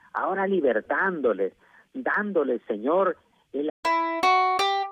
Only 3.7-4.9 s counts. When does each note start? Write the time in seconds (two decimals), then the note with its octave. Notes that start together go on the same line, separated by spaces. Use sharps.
3.85 E4
4.23 F#4
4.59 G4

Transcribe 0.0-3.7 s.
ahora libertándoles, dándoles, Señor, el